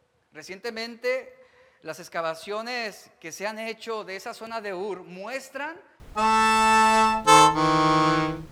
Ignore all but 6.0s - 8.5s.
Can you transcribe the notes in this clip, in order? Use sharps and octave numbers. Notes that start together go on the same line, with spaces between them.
A3 E5 A5
D#3 A4 C5
D#3 E3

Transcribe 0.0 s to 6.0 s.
Recientemente, las excavaciones que se han hecho de esa zona de Ur muestran